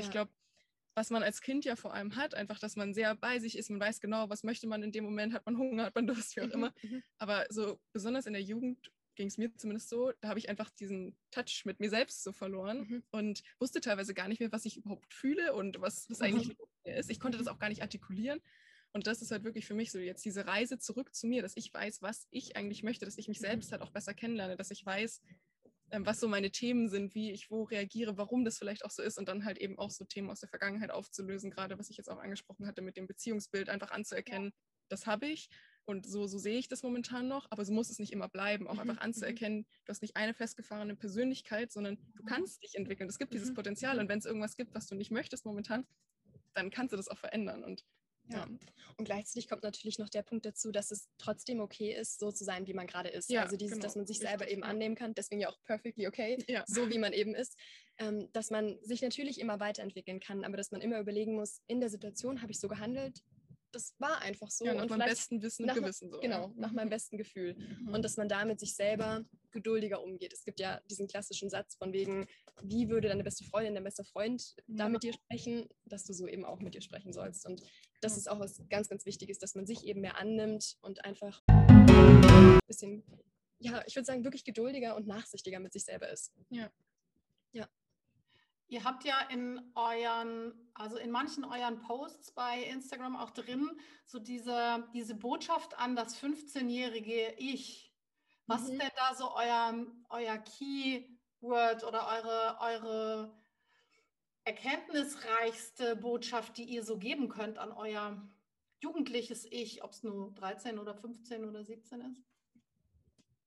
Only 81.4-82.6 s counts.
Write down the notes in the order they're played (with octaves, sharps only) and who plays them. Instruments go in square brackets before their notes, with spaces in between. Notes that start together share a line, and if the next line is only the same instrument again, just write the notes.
[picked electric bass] G#1
G#2 G#3 B3
[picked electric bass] C#2 [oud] C#3 F#3
[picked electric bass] B2 F#3
[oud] F#3
[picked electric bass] G#1 [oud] B2 E3